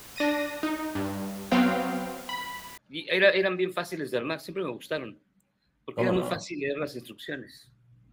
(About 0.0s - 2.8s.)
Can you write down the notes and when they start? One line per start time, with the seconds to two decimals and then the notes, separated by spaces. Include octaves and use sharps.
0.16 D4 A#6 D#7
0.63 D#4
0.95 G2
1.52 F#3 B3 C4 F5 G5
2.29 B5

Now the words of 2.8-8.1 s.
Y era, eran bien fáciles de armar, siempre me gustaron. Porque era muy fácil leer las instrucciones.